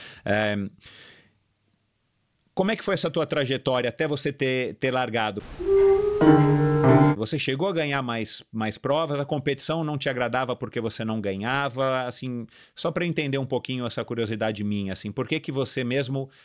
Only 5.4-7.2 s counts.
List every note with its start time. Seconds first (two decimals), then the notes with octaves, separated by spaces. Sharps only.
5.59 F4
5.65 G4
5.95 G#4
6.21 D#3
6.27 D3
6.57 A#4
6.73 A#4
6.84 C3
6.89 D3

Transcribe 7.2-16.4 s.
Você chegou a ganhar mais, mais provas? A competição não te agradava porque você não ganhava? Assim, só para entender um pouquinho essa curiosidade minha, assim, por que que você mesmo